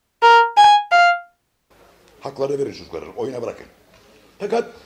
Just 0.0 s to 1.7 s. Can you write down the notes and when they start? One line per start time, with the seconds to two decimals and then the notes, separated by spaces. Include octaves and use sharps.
0.23 A#4
0.57 G#5
0.91 F5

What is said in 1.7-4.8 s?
Hakları verin çocukların. Oyuna bırakın. Fakat